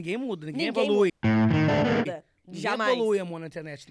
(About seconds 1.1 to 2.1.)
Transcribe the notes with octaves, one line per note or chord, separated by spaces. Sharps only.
A2
D#3 E3
G#3 A3 D4
G#3 A#3 B3